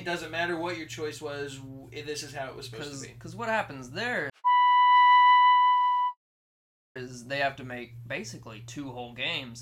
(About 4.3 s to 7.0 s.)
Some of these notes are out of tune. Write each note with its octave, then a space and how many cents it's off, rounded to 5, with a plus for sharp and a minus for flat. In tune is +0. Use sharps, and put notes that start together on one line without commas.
B5 +5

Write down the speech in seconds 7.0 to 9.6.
is they have to make basically two whole games